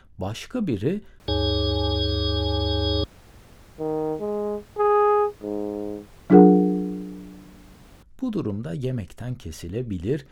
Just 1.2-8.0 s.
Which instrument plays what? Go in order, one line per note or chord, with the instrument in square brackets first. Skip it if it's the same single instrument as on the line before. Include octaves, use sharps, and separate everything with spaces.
[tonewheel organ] D2 G2 D#4 G#4 C#5 G#5
[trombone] D#3
G#3
G#4
G#2
[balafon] F#3 D4 F4 G#4 A#4 F#5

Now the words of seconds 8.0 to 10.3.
bu durumda yemekten kesilebilir.